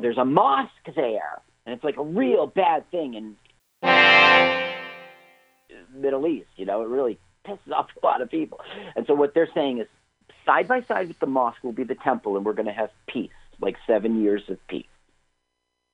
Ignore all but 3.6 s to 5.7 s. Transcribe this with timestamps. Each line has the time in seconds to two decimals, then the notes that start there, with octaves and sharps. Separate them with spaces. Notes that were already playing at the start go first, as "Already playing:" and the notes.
3.84 G2 D3 F3 C4